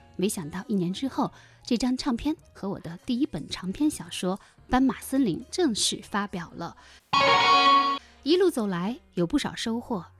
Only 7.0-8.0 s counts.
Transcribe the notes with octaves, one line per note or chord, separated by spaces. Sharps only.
C#4
C#5
A#4
F#5
C#4